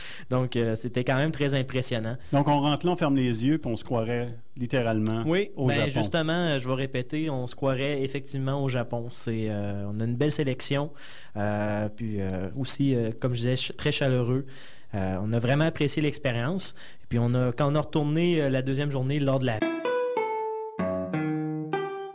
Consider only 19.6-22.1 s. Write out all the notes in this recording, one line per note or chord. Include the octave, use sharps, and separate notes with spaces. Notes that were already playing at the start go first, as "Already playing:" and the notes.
E4
B4
A4
F#2
D#3
G4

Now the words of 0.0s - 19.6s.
Donc euh, c'était quand même très impressionnant. Donc, on rentre là, on ferme les yeux, puis on se croirait littéralement Oui, au ben, Japon. justement, euh, je vais répéter, on se croirait effectivement au Japon. C'est, euh, on a une belle sélection, euh, puis euh, aussi, euh, comme je disais, ch- très chaleureux. Euh, on a vraiment apprécié l'expérience. Et Puis on a, quand on a retourné euh, la deuxième journée lors de la